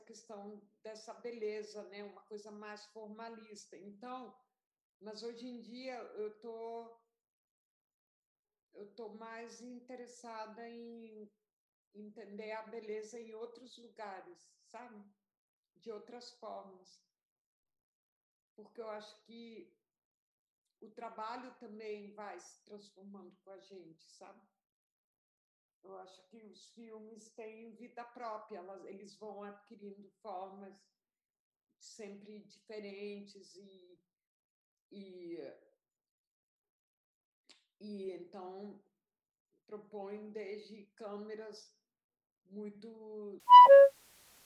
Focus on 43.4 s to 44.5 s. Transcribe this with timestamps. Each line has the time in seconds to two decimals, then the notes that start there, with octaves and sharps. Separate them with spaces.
43.50 B5
43.67 C#5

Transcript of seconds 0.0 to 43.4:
questão dessa beleza, né? uma coisa mais formalista. Então, mas hoje em dia eu tô eu tô mais interessada em entender a beleza em outros lugares, sabe? De outras formas. Porque eu acho que o trabalho também vai se transformando com a gente, sabe? Eu acho que os filmes têm vida própria, elas, eles vão adquirindo formas sempre diferentes e, e, e então propõem desde câmeras muito